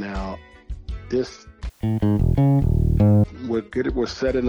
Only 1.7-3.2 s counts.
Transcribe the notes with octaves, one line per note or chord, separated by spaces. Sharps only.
A2
G#2
E1
C#3
D#1
G#2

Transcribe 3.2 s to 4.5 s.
we're getting we're setting